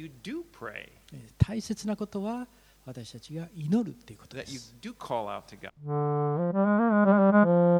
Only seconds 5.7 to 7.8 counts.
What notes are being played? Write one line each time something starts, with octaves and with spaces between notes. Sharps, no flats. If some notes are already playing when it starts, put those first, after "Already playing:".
D3
F3
G3
G#3
A#3
G#3
G3
G#3
G3
G#3
F3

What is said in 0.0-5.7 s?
大切なことは私たちが祈るということです。